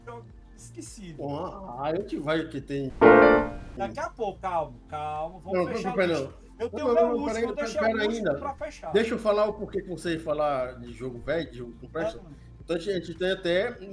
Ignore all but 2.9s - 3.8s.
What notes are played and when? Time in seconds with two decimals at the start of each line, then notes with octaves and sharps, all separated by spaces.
3.01 A#2 A3 D4 F4 A#4
3.12 C5
3.22 D5